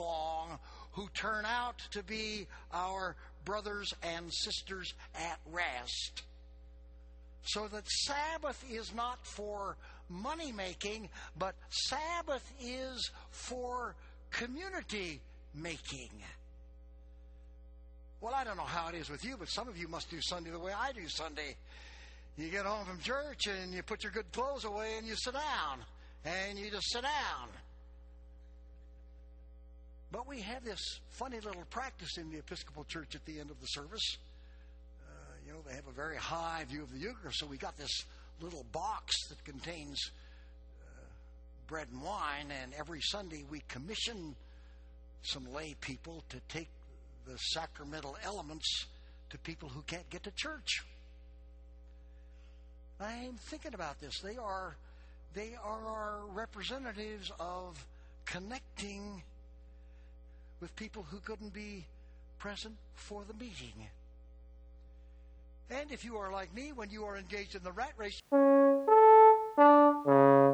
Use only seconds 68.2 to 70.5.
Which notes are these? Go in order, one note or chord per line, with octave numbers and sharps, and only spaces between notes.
C#4
A4
D4
C#3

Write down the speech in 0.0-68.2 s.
long, who turn out to be our brothers and sisters at rest. So that Sabbath is not for money making, but Sabbath is for community making. Well, I don't know how it is with you, but some of you must do Sunday the way I do Sunday. You get home from church and you put your good clothes away and you sit down. And you just sit down. But we have this funny little practice in the Episcopal Church at the end of the service. Uh, you know, they have a very high view of the Eucharist, so we got this little box that contains uh, bread and wine, and every Sunday we commission some lay people to take the sacramental elements to people who can't get to church. I'm thinking about this. They are they are our representatives of connecting with people who couldn't be present for the meeting. And if you are like me, when you are engaged in the rat race,